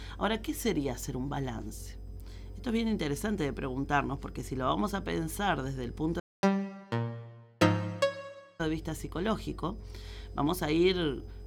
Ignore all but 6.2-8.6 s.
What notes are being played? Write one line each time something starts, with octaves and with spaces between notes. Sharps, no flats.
G3
A#2
G#2 F3 D#4 E6 G6 B6
C#5